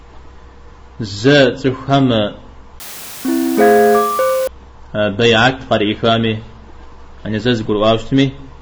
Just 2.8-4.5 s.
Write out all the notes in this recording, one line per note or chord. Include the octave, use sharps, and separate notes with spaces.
C4 E4
A3 G#4 C5 F5 G#6
D6
C5